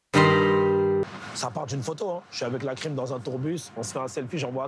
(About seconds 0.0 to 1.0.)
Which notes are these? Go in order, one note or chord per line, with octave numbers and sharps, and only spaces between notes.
G2 D#3 G3 G4 A#5 C6